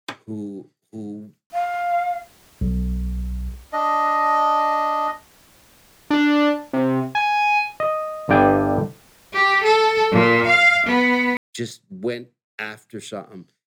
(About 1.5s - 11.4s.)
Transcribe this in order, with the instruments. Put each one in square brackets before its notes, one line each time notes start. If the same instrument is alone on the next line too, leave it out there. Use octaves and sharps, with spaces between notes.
[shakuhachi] F5
[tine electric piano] B1
[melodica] D4 D#5
[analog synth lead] D4
C3
G#5
[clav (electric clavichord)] D#5
G1 G2 D5 G5 G#5
[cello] G4
A4
A#2
F5
B3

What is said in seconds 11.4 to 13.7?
just went after something.